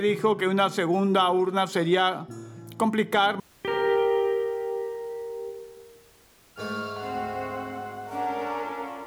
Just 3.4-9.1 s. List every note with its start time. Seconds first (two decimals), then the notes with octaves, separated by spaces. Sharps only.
3.65 G4 A#4
6.58 G#2 A3 E4 F6
7.01 D2 C4 F#4 C5 F#5
8.09 C#4 D4 A4 A#4 F#5
8.63 F4